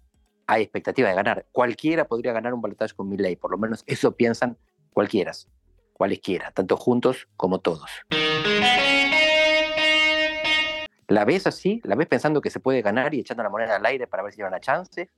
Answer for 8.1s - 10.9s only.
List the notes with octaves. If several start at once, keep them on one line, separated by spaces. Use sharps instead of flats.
D#3
G#3
B3
C#4
D#4
D#4
D#4